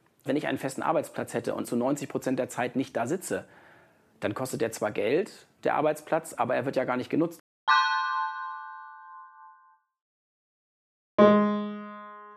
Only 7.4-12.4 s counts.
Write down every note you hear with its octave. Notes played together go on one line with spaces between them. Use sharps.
A5 C6 D6 F#6 G6
G#3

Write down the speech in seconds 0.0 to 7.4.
Wenn ich einen festen Arbeitsplatz hätte und zu 90 Prozent der Zeit nicht da sitze, dann kostet der zwar Geld, der Arbeitsplatz, aber er wird ja gar nicht genutzt.